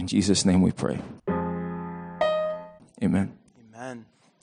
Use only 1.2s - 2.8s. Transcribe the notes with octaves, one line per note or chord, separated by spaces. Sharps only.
F2 F3 G#3
D#5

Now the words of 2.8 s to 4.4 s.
Amen. Amen.